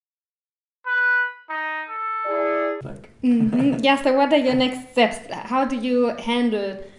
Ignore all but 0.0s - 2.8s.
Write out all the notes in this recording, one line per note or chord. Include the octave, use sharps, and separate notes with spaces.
B4
D#4
A4
E4 G#4 D5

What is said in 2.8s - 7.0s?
Like, hmm yeah, so what are your next steps? How do you handle